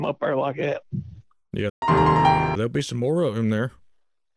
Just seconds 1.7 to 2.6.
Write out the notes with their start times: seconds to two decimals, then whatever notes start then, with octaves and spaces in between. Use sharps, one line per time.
1.82 A#5
1.88 F1 D#2 D#3 G3 C6
1.97 A#5
2.06 C6
2.16 A#5
2.25 G5